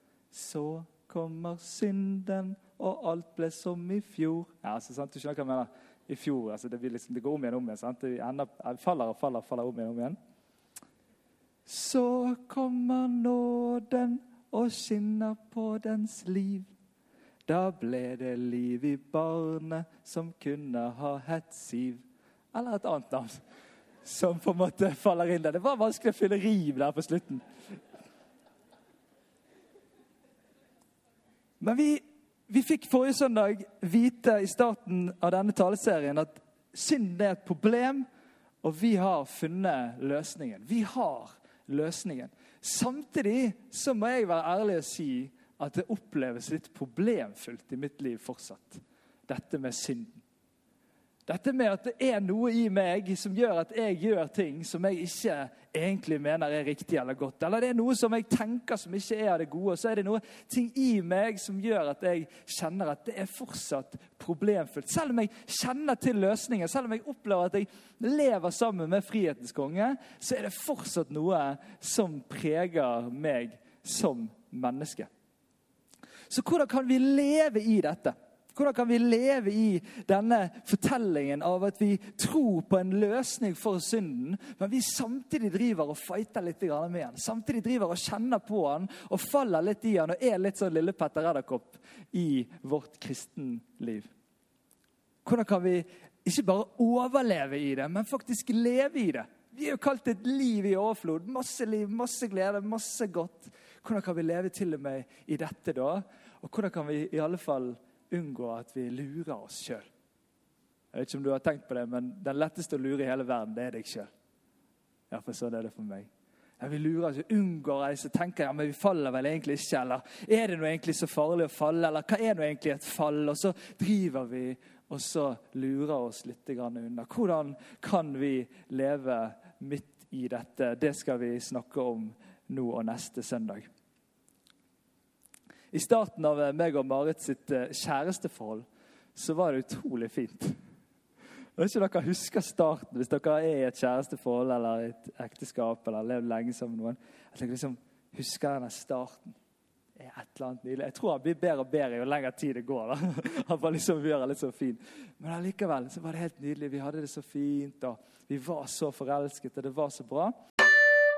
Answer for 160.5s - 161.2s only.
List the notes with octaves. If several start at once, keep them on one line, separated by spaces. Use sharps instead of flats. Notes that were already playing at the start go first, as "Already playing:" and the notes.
D5